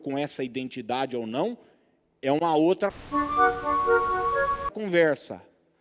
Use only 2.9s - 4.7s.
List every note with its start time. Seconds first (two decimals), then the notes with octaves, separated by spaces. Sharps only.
3.11 D4 C#6
3.27 D6
3.35 F#4 A#4
3.60 D4 C#6
3.84 F#4 A#4
4.08 F#4
4.32 A#4 C#5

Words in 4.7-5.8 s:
conversa.